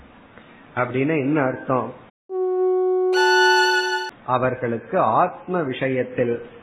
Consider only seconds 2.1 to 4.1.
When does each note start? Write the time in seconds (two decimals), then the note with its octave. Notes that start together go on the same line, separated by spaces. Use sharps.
2.32 F#4
3.13 A5 F#6